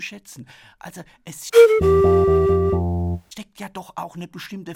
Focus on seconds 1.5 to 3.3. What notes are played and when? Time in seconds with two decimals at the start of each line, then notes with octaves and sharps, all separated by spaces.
1.54 A#4
1.68 A4
1.81 E2 G4
2.04 F2
2.27 E2
2.49 F2
2.72 F2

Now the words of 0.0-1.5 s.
schätzen. Also es